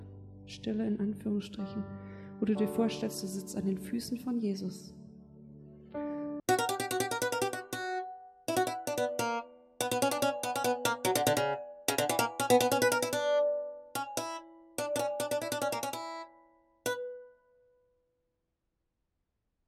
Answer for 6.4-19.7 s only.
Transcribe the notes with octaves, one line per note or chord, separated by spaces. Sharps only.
F#4
A#4
G4
G4
F#4
G4
A#4
B4
A#4
G4
F#4
F#4
E4
F#4
E4
D4
B3
A#3
B3
B3
C#4
D4
C#4
B3
C#4
B3
A#3
F#3
D3
D3
C#3
C#3
D3
E3
A#3
C#4
B3
B3
C#4
B4
A#4
E4
D4
C#4
E4
D4
D4
C#4
D4
D4
E4
D4
C#4
A#3
C#4
E4
B4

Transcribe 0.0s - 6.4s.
Stille in Anführungsstrichen, wo du dir vorstellst, du sitzt an den Füßen von Jesus.